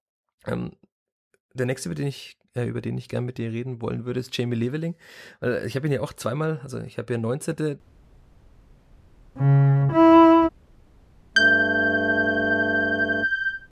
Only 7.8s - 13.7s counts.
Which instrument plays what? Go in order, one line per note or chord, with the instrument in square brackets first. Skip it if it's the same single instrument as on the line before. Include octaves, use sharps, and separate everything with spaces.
[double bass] C#3
E4
[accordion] G2 A3 [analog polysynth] G6